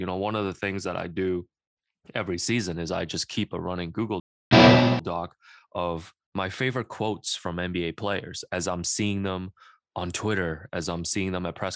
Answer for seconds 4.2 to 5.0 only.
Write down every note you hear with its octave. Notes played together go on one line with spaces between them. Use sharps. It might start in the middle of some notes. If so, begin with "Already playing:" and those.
B2 F#3 E4